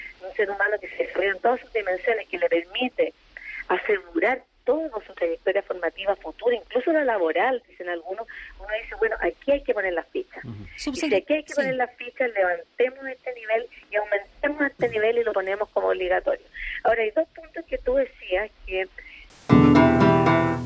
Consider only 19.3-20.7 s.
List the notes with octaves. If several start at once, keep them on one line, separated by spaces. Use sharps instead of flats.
E2 B2 D3 B3
C3 E3
E2 B2 E3 G3 B3
C3 E3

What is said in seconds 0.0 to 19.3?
un ser humano que se desarrolla en todas sus dimensiones, que le permite asegurar toda su trayectoria formativa futura, incluso la laboral, dicen algunos, uno dice, bueno, aquí hay que poner las fichas. Y si aquí hay que poner las fichas, levantemos este nivel y aumentemos este nivel y lo ponemos como obligatorio. Ahora, hay dos puntos que tú decías que